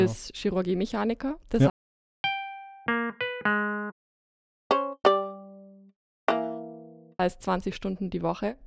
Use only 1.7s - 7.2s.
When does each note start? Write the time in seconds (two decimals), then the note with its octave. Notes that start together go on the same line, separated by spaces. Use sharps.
2.24 G5
2.88 A#3
3.21 B4
3.45 G#3
4.71 C#4 C5
5.05 G3 D5
6.28 E3 A#3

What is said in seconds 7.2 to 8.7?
heißt 20 Stunden die Woche.